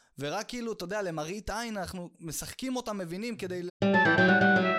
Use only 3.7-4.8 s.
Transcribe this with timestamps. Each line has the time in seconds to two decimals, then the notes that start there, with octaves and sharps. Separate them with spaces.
3.82 G3
3.94 F#3 A5
4.05 E3 G5
4.17 F#3 G5
4.28 G3 F#5
4.41 G3 F#5
4.56 F#3
4.64 E5